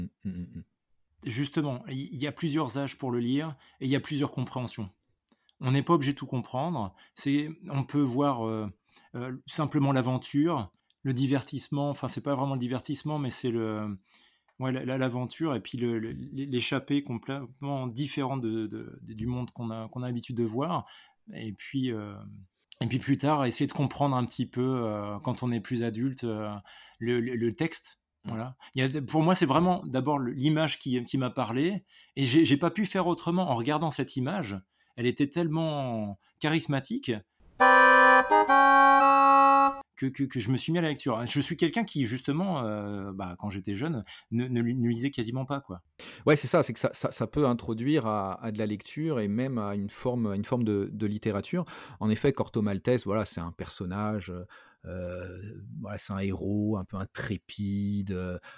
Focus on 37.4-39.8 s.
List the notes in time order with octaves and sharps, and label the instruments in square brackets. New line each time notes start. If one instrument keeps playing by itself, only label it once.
[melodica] C4 B4 D5 G5
D#4 G#4
C#4 G5
C#4 E6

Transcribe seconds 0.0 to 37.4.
Mmh, mmh, mmh, justement il y a plusieurs âges pour le lire et il y a plusieurs compréhensions. On n'est pas obligé de tout comprendre. C'est on peut voir simplement l'aventure le divertissement enfin c'est pas vraiment le divertissement mais c'est le ouais, l'aventure et puis l'échappée complètement différente de, du monde qu'on a, qu'on a l'habitude de voir. Et puis, euh, et puis plus tard, essayer de comprendre un petit peu, euh, quand on est plus adulte, euh, le, texte. Voilà. Il y a, pour moi, c'est vraiment d'abord l'image qui, qui m'a parlé, et j'ai pas pu faire autrement en regardant cette image. Elle était tellement charismatique